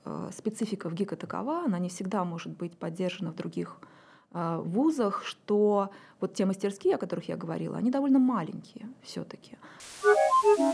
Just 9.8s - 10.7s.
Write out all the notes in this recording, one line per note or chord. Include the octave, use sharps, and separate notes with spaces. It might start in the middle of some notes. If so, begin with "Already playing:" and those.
G#4 F#5 D6 F#6
C#5 D#5 F#5 G5
C6
G#4 A5
C#4 D#4 F4 E5